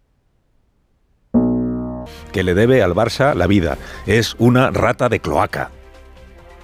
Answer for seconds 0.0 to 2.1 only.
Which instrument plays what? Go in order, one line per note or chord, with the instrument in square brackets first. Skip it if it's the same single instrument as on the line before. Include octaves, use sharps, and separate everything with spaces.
[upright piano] B1